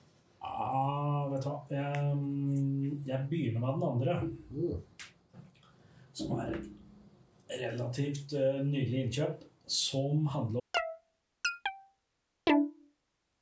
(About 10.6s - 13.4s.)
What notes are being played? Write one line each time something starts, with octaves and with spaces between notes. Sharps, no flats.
E5 F5
F6 D#7
G5
D4 E4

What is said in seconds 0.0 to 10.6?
Ah, vet du hva. Jeg, jeg begynner med den andre, Mm. som er et relativt uh, nydelig innkjøp. Som handler